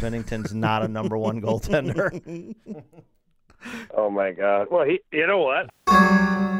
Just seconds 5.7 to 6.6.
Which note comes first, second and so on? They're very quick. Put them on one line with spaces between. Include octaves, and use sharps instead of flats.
F#4 G3 F#3